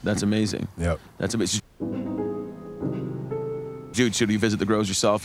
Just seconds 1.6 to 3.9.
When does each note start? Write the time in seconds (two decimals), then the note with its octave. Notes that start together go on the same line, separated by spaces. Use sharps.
1.80 A1 G#2 E3 G3 B3
1.93 C4
2.06 D#4
2.18 G#4
2.80 C2 C3 D#3 F#3
3.31 A4